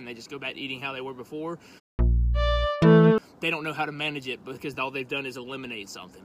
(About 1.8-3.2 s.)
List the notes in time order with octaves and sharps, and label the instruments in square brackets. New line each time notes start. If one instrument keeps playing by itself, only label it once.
[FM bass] A#1
[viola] D5
[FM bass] E3 [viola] A3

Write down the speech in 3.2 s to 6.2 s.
they don't know how to manage it because all they've done is eliminate something.